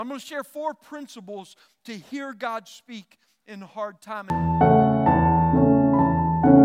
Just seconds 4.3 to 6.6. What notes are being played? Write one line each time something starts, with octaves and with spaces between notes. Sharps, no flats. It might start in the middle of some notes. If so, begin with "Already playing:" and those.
Already playing: E2 A5
C#3 A3 C#4 F#5
E2 A5
C#3 A3 C#4
B5
E2 A5
C#3 A3 C#4 F#5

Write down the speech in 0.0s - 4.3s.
I'm going to share four principles to hear God speak in hard time.